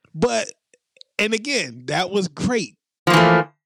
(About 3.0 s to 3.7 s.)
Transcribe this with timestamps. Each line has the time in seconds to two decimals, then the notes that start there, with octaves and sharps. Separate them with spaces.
3.07 F3
3.10 A#3
3.13 E3
3.17 A3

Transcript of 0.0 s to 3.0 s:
But and again, that was great.